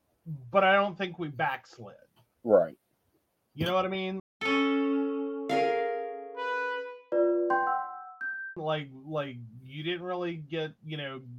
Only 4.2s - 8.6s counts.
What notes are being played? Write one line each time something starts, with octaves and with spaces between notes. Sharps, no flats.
C#4 A4
G#4 A#4 F5
B4
F4 B4 D5
G5 C6 G6
F#5 E6
G6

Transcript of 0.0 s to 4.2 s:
but I don't think we backslid. Right. You know what I mean?